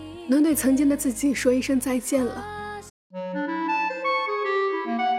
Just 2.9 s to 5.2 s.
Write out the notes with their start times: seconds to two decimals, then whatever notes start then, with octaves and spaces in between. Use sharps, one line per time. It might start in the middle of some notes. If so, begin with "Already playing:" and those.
3.13 F#3
3.34 D4
3.47 E4
3.68 A5
3.90 C5
4.05 C#6
4.28 G#4
4.44 G4
4.73 E4
4.86 A#3
4.99 F#5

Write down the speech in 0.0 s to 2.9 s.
能对曾经的自己说一声再见了，